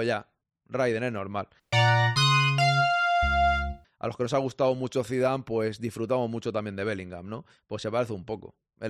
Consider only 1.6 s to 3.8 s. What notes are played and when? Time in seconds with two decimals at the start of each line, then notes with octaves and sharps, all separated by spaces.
1.72 A#2 D5 F#5 A#5
2.16 C#3 C6 D#6 F#6
2.58 F5
3.22 C#2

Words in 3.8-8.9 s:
A los que nos ha gustado mucho Zidane, pues disfrutamos mucho también de Bellingham, ¿no? Pues se parece un poco, es